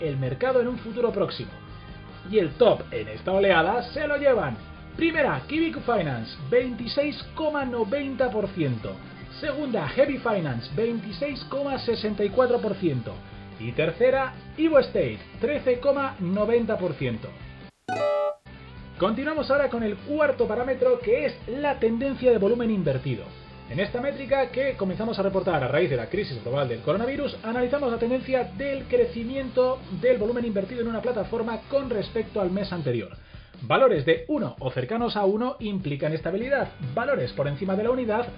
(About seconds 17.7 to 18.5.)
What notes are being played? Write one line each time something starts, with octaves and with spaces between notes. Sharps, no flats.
G#4 D5 E5 F#5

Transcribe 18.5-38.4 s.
Continuamos ahora con el cuarto parámetro que es la tendencia de volumen invertido. En esta métrica que comenzamos a reportar a raíz de la crisis global del coronavirus, analizamos la tendencia del crecimiento del volumen invertido en una plataforma con respecto al mes anterior. Valores de 1 o cercanos a 1 implican estabilidad, valores por encima de la unidad